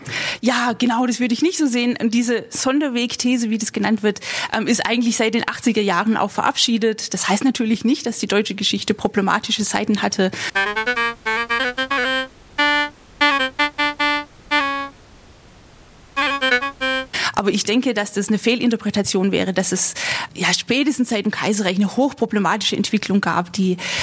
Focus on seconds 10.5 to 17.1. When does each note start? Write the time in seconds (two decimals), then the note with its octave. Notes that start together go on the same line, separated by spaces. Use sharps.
10.56 G3
10.66 G#3
10.76 A3
10.86 B3
10.96 A#3
11.26 A3
11.37 A#3
11.50 A#3
11.60 C4
11.64 B3
11.78 C4
11.91 C#4
11.98 B3
12.05 C4
12.59 D4
13.21 D4
13.31 C#4
13.39 C4
13.59 D4
13.79 D4
14.00 D4
14.51 D4
14.60 C#4
16.17 C#4
16.22 D4
16.27 C4
16.31 C#4
16.42 C4
16.51 B3
16.62 C#4
16.81 C4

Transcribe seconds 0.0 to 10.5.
Ja, genau, das würde ich nicht so sehen. Diese Sonderwegthese, wie das genannt wird, ähm, ist eigentlich seit den 80er Jahren auch verabschiedet. Das heißt natürlich nicht, dass die deutsche Geschichte problematische Seiten hatte,